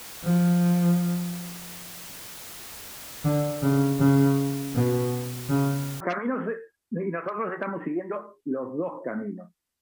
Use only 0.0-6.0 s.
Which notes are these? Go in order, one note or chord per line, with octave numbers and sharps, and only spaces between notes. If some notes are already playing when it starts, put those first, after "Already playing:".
F3
D3
C#3
C#3
B2
C#3